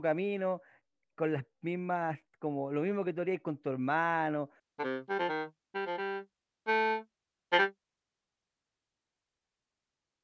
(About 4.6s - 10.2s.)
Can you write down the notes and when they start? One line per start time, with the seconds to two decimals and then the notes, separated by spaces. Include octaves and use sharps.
4.79 D3
4.84 C3
5.09 G3
5.19 F3
5.29 D#3
5.75 G3
5.87 F3
5.98 G3
6.67 A3
7.53 F3
7.59 G3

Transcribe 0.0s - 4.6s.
camino con las mismas, como lo mismo que tú harías con tu hermano,